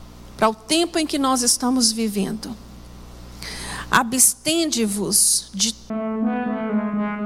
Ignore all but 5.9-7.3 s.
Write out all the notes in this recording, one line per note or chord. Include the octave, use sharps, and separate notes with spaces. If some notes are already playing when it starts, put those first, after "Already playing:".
Already playing: A3
B3
A3
G#3
G#3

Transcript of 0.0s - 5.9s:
para o tempo em que nós estamos vivendo. Abstende-vos de